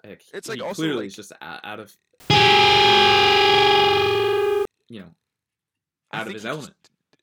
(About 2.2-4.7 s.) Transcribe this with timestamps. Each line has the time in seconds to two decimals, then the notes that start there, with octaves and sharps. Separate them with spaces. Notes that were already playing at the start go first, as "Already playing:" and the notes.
2.30 G4 G#4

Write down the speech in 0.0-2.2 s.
Like, It's like clearly like- just out, of